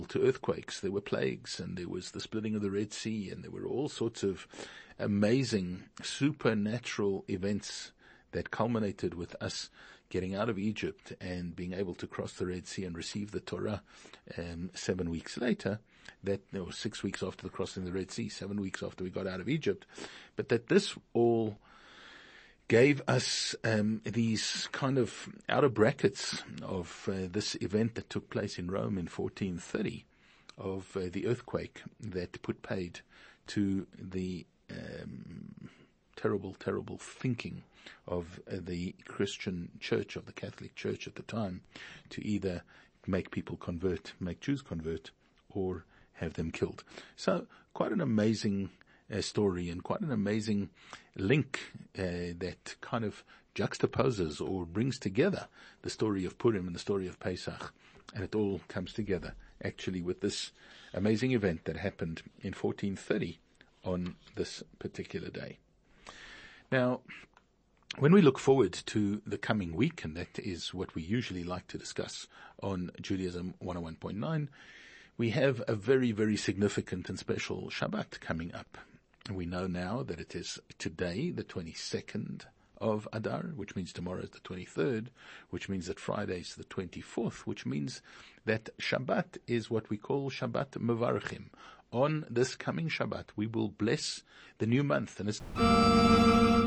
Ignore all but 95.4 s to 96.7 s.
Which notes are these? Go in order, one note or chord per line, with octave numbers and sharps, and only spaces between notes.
D2 G2 A#3 D6 E6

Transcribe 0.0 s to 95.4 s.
to earthquakes. There were plagues and there was the splitting of the Red Sea and there were all sorts of amazing supernatural events that culminated with us getting out of Egypt and being able to cross the Red Sea and receive the Torah um, seven weeks later, that know, six weeks after the crossing of the Red Sea, seven weeks after we got out of Egypt, but that this all gave us um, these kind of outer brackets of uh, this event that took place in Rome in 1430 of uh, the earthquake that put paid to the um, terrible, terrible thinking of uh, the Christian church, of the Catholic church at the time, to either make people convert, make Jews convert, or have them killed. So quite an amazing uh, story and quite an amazing link uh, that kind of juxtaposes or brings together the story of Purim and the story of Pesach. And it all comes together actually with this amazing event that happened in 1430 on this particular day. Now, when we look forward to the coming week, and that is what we usually like to discuss on Judaism 101.9, we have a very, very significant and special Shabbat coming up. We know now that it is today, the 22nd of Adar, which means tomorrow is the 23rd, which means that Friday is the 24th, which means that Shabbat is what we call Shabbat Mevarchim. On this coming Shabbat, we will bless the new month, and it's